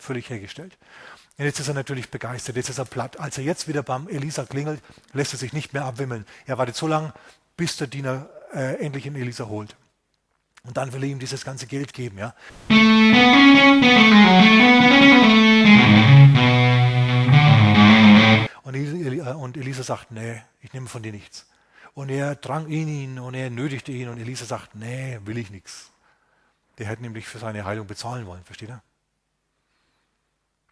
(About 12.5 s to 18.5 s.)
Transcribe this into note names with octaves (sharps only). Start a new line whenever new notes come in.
A3
B3
C#4
C#4
B3
A3
G#3
F#3
A3
B3
B3
C#4
C#4
B3
A3
G#3
B2
G#2
A2
C#3
B2
D3
A2
G#2
G#2
A2
G#2
A2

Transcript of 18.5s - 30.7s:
Und, und Elisa sagt, nee, ich nehme von dir nichts. Und er drang in ihn und er nötigte ihn und Elisa sagt, nee, will ich nichts. Der hätte nämlich für seine Heilung bezahlen wollen, versteht er?